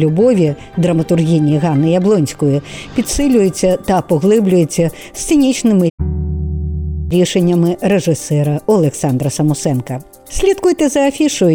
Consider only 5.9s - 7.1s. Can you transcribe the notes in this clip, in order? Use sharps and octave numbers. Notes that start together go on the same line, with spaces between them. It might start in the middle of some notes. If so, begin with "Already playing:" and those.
D#2 D3 F#3